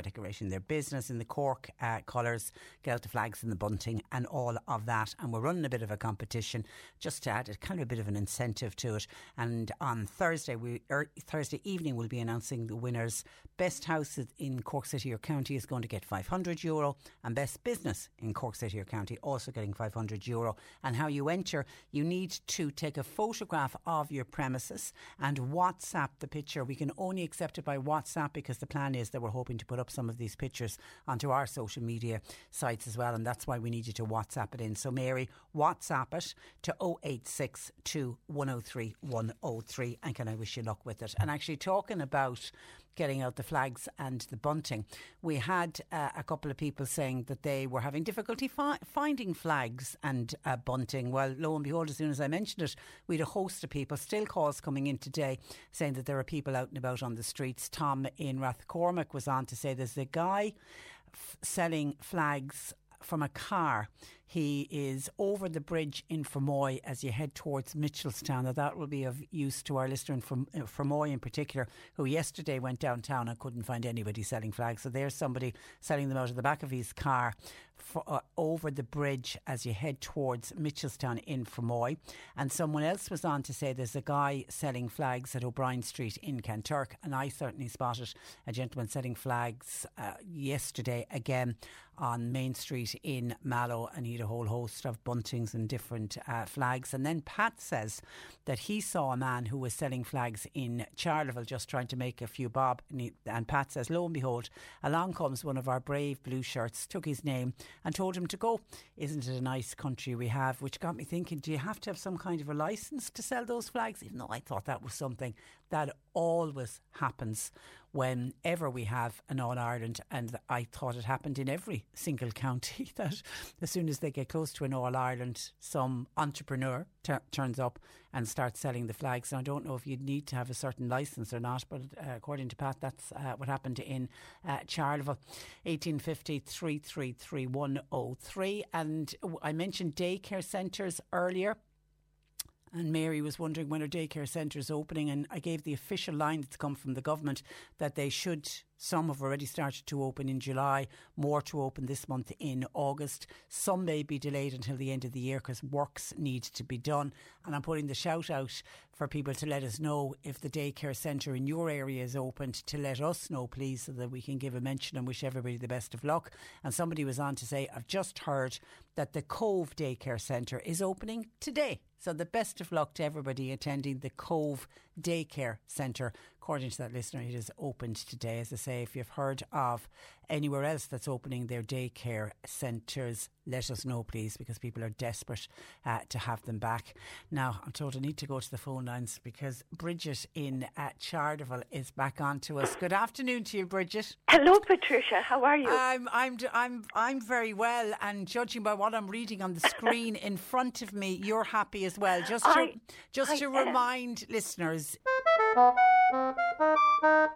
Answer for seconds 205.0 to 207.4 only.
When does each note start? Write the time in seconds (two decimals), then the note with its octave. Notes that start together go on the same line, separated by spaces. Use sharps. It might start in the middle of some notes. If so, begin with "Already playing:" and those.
205.06 C5
205.26 E5
205.39 A4
205.56 B3
205.77 F#5
206.12 C4
206.38 F5
206.60 D#4
206.76 D6
207.03 D#4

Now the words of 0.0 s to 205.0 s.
decorating their business in the Cork uh, colours, Gaelta flags and the bunting and all of that. And we're running a bit of a competition just to add a kind of a bit of an incentive to it. And on Thursday, we er, Thursday evening, we'll be announcing the winners. Best house in Cork City or County is going to get 500 euro, and best business in Cork City or County also getting 500 euro. And how you enter, you need to take a photograph of your premises and WhatsApp the picture. We can only accept it by WhatsApp because the plan is that we're hoping to put up some of these pictures onto our social media sites as well, and that's why we need you to WhatsApp it in. So, Mary, WhatsApp it to 0862 103 103, and can I wish you luck with it? And actually, talking about getting out the flags and the bunting, we had uh, a couple of people saying that they were having difficulty fi- finding flags and uh, bunting. Well, lo and behold, as soon as I mentioned it, we had a host of people, still calls coming in today, saying that there are people out and about on the streets. Tom in Rathcormac was on to say there's a guy f- selling flags from a car he is over the bridge in Fermoy as you head towards Mitchelstown. Now, that will be of use to our listener in uh, Fermoy in particular, who yesterday went downtown and couldn't find anybody selling flags. So there's somebody selling them out of the back of his car for, uh, over the bridge as you head towards Mitchelstown in Fermoy. And someone else was on to say there's a guy selling flags at O'Brien Street in Kanturk. And I certainly spotted a gentleman selling flags uh, yesterday again on Main Street in Mallow. And he had a whole host of buntings and different uh, flags. And then Pat says that he saw a man who was selling flags in Charleville just trying to make a few bob. And, he, and Pat says, lo and behold, along comes one of our brave blue shirts, took his name and told him to go. Isn't it a nice country we have? Which got me thinking, do you have to have some kind of a license to sell those flags? Even though I thought that was something that always happens whenever we have an All Ireland, and I thought it happened in every single county that as soon as they get close to an All Ireland, some entrepreneur turns up and starts selling the flags. And I don't know if you'd need to have a certain license or not, but uh, according to Pat, that's uh, what happened in uh, Charleville. 1850 333 103. And I mentioned daycare centres earlier. And Mary was wondering when her daycare centre is opening, and I gave the official line that's come from the government that they should. Some have already started to open in July, more to open this month in August. Some may be delayed until the end of the year because works need to be done. And I'm putting the shout out for people to let us know if the daycare centre in your area is opened to let us know, please, so that we can give a mention and wish everybody the best of luck. And somebody was on to say, I've just heard that the Cobh Daycare Centre is opening today. So the best of luck to everybody attending the Cobh Daycare Centre. According to that listener, it is opened today. As I say, if you've heard of anywhere else that's opening their daycare centres, let us know, please, because people are desperate uh, to have them back. Now, I'm told I need to go to the phone lines because Bridget in uh, Charleville is back on to us. Good afternoon to you, Bridget. Hello, Patricia. How are you? I'm, I'm, I'm, I'm very well, and judging by what I'm reading on the screen in front of me, you're happy as well. Just to, I- just I to am. remind listeners,